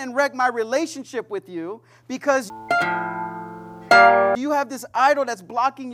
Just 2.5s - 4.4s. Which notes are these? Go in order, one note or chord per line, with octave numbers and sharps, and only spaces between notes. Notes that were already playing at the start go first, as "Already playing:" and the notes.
Already playing: A2
F5
A2 F3
A#2 G3 A#3 F5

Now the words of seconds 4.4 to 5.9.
you have this idol that's blocking